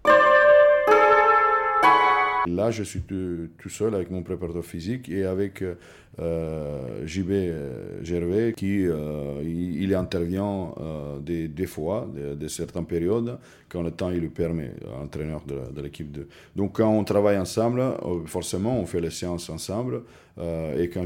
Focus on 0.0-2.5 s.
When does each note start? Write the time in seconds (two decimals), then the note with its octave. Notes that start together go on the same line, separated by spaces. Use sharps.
0.05 C5 D5 D6
0.87 G#4 A4
1.83 F#5 G#5 B5 C#6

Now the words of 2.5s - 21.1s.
là, je suis tout, tout, seul avec mon préparateur physique et avec euh, JB Gervais qui il, il, intervient des, des, fois, de, de, certaines périodes, quand le temps il le permet, entraîneur de, de l'équipe de. Donc quand on travaille ensemble, forcément, on fait les séances ensemble. et quand